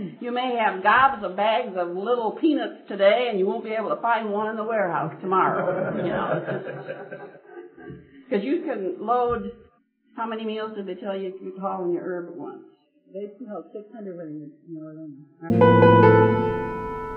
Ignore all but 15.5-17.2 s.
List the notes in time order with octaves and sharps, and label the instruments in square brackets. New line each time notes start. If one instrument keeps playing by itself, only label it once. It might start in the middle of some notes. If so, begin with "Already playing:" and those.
Already playing: [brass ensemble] A2 F3 A#3
[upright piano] B4
B4
A4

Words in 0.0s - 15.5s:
You may have gobs of bags of little peanuts today, and you won't be able to find one in the warehouse tomorrow. You know, because you can load. How many meals did they tell you you could haul in your ERV at once? They held 600 when you know.